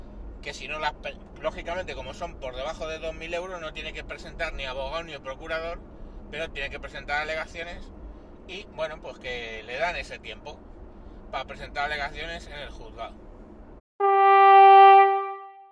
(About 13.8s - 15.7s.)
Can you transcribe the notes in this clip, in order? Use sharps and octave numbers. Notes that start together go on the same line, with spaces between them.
G4